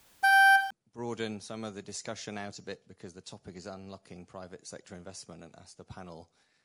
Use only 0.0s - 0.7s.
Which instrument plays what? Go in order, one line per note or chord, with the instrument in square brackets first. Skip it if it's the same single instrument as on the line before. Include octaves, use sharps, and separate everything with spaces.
[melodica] G5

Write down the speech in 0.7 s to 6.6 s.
broaden some of the discussion out a bit because the topic is unlocking private sector investment and ask the panel